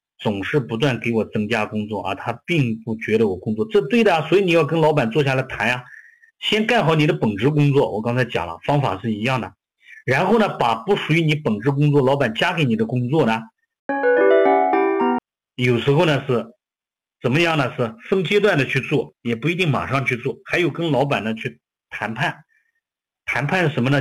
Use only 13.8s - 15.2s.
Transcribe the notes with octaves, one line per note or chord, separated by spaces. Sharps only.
C#4 C#5
B4
E4 G4 D5
E5
C#4 F#5
E4 G4 G5
B3 A#5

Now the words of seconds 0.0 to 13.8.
总是不断给我增加工作啊，他并不觉得我工作这对的，所以你要跟老板坐下来谈呀，先干好你的本职工作。我刚才讲了，方法是一样的。然后呢，把不属于你本职工作，老板加给你的工作呢，